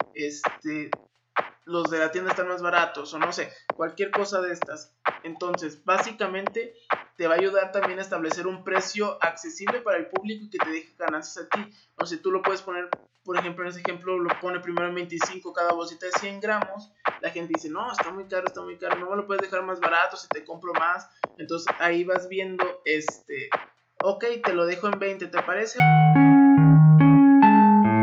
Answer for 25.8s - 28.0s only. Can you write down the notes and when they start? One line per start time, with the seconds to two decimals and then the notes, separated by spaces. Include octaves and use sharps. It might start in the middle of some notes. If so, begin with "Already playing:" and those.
Already playing: D#3 F#5
26.15 C#4
26.57 D#3
27.00 C#4
27.42 G#3 A5
27.85 A2